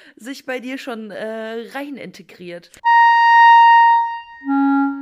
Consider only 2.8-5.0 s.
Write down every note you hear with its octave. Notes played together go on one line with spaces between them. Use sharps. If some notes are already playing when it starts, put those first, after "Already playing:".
A#5
C#4